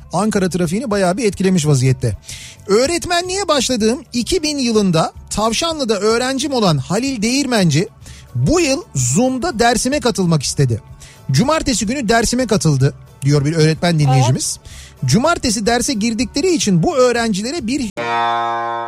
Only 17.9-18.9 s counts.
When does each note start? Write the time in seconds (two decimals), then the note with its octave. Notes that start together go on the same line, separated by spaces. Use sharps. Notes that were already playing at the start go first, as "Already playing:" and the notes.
17.97 A#2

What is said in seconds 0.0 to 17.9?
Ankara trafiğini bayağı bir etkilemiş vaziyette. Öğretmenliğe başladığım 2000 yılında Tavşanlı'da öğrencim olan Halil Değirmenci bu yıl Zoom'da dersime katılmak istedi. Cumartesi günü dersime katıldı diyor bir öğretmen dinleyicimiz. Evet. Cumartesi derse girdikleri için bu öğrencilere bir